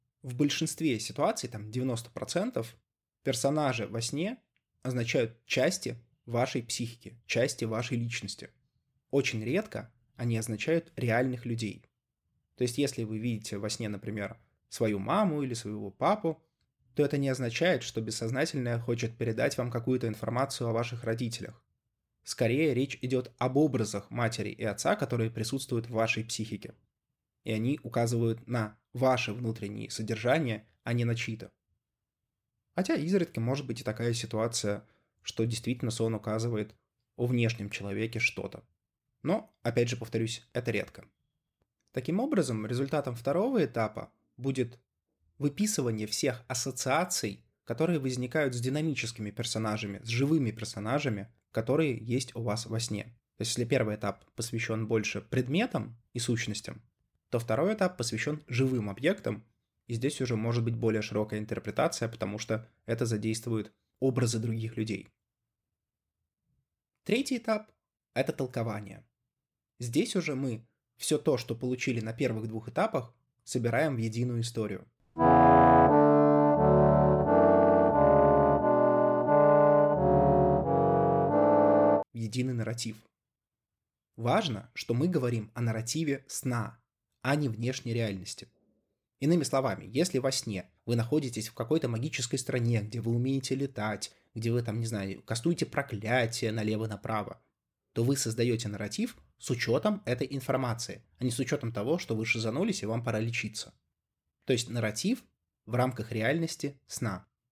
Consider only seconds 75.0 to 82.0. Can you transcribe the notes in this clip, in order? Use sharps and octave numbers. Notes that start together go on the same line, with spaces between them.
E2 C#3 E3 B3 E4
D3 A3 D4
D2 D3 F#3 A3
F#2 E3 A3 D4
D2 C#3 G#3 D4
B2 G#3 D4
D3 G#3 D4
D2 C#3 F#3
F#2 C#3 E3
G#2 E3 A3 D4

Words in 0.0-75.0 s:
в большинстве ситуаций, там 90%, персонажи во сне означают части вашей психики, части вашей личности. Очень редко они означают реальных людей. То есть, если вы видите во сне, например, свою маму или своего папу, то это не означает, что бессознательное хочет передать вам какую-то информацию о ваших родителях. Скорее, речь идет об образах матери и отца, которые присутствуют в вашей психике. И они указывают на ваше внутреннее содержание, а не на чьи-то. Хотя изредка может быть и такая ситуация, что действительно сон указывает о внешнем человеке что-то. Но, опять же повторюсь, это редко. Таким образом, результатом второго этапа будет выписывание всех ассоциаций, которые возникают с динамическими персонажами, с живыми персонажами, которые есть у вас во сне. То есть если первый этап посвящен больше предметам и сущностям, то второй этап посвящен живым объектам, и здесь уже может быть более широкая интерпретация, потому что это задействует образы других людей. Третий этап– это толкование. Здесь уже мы все то, что получили на первых двух этапах, собираем в единую историю,